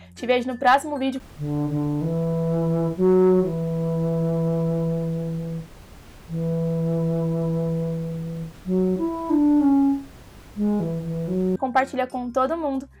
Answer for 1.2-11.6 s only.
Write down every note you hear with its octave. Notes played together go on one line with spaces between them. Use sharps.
D3
D3
E3
F#3
E3
E3
F#3
E4
D4
C#4
G#3
E3
E3
F#3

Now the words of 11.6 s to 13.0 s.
compartilha com todo mundo